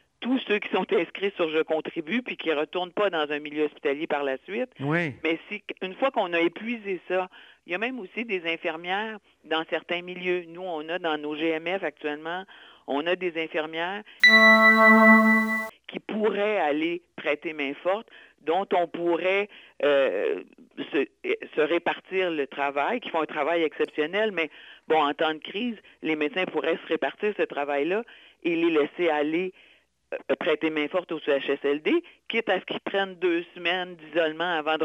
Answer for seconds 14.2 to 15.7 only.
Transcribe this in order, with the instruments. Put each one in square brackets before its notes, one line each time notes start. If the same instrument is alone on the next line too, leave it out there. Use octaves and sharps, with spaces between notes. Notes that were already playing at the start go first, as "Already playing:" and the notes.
[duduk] A3 [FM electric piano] B6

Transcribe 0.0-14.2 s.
tous ceux qui sont inscrits sur Je contribue puis qui ne retournent pas dans un milieu hospitalier par la suite. Oui. Mais si, une fois qu'on a épuisé ça, il y a même aussi des infirmières dans certains milieux. Nous, on a dans nos GMF actuellement, on a des infirmières